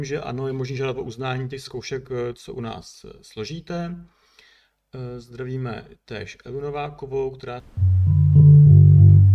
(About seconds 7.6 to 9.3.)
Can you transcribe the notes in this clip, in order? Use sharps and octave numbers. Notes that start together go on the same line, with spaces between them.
F#2
D3
D3
G2
G2